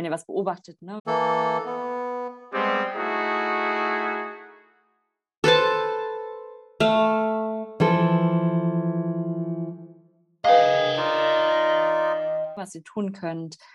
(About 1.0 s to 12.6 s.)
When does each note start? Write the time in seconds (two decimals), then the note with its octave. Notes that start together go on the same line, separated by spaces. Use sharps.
1.07 E3 A#3 A4
1.66 B3
2.52 G3 G#3 B3 C4 G4
2.95 A3 D#4 E4 F#4 G#4
5.44 A4 B4 C5 A5
6.80 A3 F5
7.80 E3 F3 A4
10.45 G#4 B4 D#5 F5 G5
10.97 D#4 F4 D5